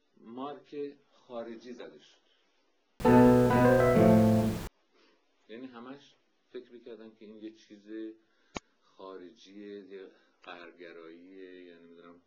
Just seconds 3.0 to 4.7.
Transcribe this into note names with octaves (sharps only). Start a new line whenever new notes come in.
B2 B3 A4
B2 B3 B4
C5
E5
A2 F3 A3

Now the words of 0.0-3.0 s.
مارک خارجی زده شد.